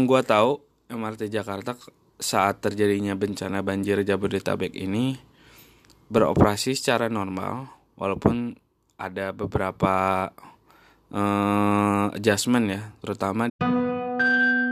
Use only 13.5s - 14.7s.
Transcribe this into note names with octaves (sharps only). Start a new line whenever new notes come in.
B3
G6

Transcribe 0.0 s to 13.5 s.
gue tahu MRT Jakarta saat terjadinya bencana banjir Jabodetabek ini beroperasi secara normal walaupun ada beberapa uh, adjustment ya terutama